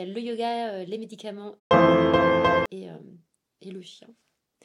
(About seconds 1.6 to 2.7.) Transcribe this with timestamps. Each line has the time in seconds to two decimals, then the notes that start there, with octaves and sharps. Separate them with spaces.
1.71 F2 E3 A3 C5
2.14 C5
2.45 C5